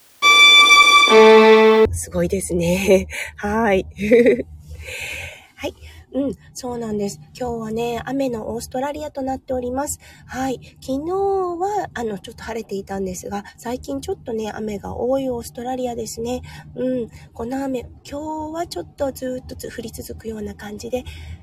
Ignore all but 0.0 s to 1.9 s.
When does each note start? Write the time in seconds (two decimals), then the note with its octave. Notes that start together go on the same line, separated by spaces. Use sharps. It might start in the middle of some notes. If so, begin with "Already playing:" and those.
0.23 D6
1.10 A3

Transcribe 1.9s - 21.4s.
すごいですね。はい。はい。うん、そうなんです。今日はね、雨のオーストラリアとなっております。はい。昨日は、あの、ちょっと晴れていたんですが、最近ちょっとね、雨が多いオーストラリアですね。うん。この雨、今日はちょっとずっと降り続くような感じで、